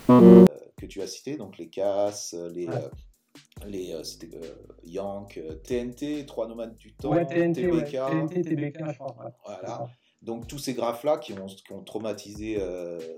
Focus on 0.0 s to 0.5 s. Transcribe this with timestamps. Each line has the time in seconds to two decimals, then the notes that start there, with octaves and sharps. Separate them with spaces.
0.09 B2
0.19 A#2 F#3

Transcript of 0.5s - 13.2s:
euh, que tu as cités, donc les Casses, les les c'était Yank, TNT, Trois Nomades du Temps, TNT, TBK, TNT, TBK, je crois. Voilà. Donc tous ces graphes-là qui ont, qui ont traumatisé euh,